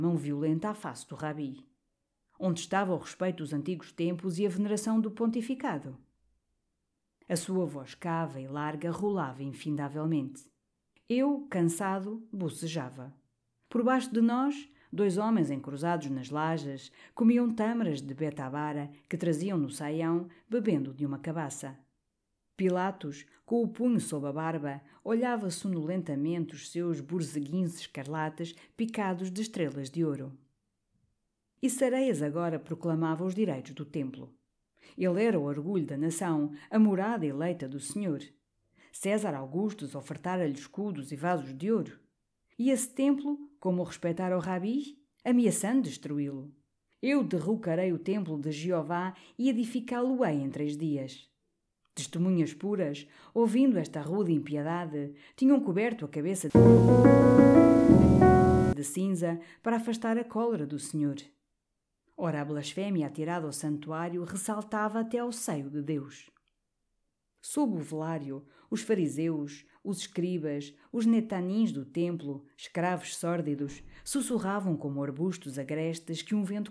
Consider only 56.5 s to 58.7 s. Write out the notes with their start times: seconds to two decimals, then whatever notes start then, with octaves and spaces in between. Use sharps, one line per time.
56.55 A#1 A#2 F#3 A#3
56.65 A#3
56.77 A#3
56.88 B3
57.04 C#4
57.22 B3
57.38 C#4
57.55 E4
57.88 E1 D#2 C#3 F#3
58.21 F#4